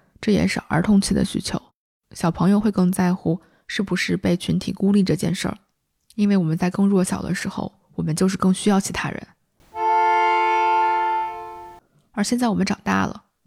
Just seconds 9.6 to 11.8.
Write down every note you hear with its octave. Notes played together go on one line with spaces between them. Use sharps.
F4 A4